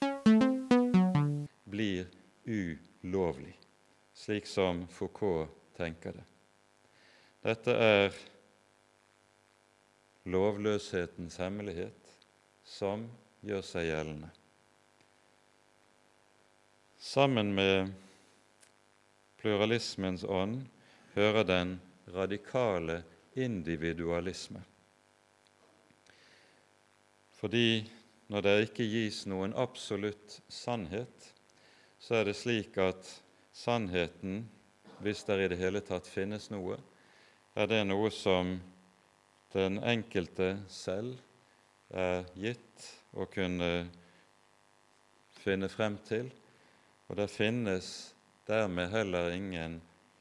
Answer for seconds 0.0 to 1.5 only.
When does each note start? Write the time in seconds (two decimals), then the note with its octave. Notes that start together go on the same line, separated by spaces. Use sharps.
0.02 C#4
0.26 A3
0.41 C4
0.71 B3
0.94 F#3
1.15 D3